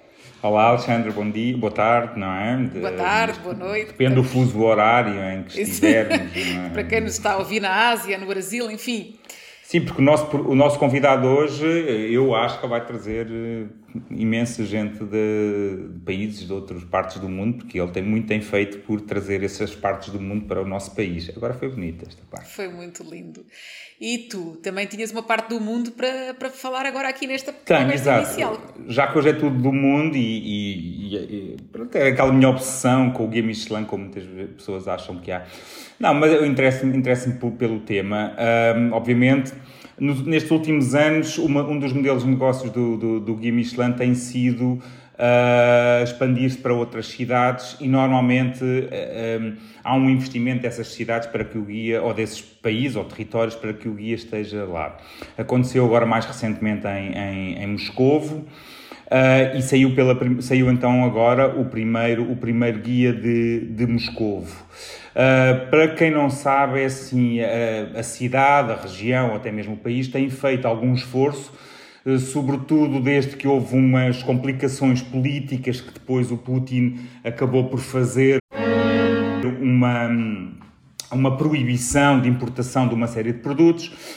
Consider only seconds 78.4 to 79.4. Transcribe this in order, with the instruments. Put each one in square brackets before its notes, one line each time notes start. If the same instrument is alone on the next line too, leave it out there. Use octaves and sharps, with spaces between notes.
[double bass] G#2 A3 [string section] A#3 C#4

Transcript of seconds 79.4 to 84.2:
uma, uma proibição de importação de uma série de produtos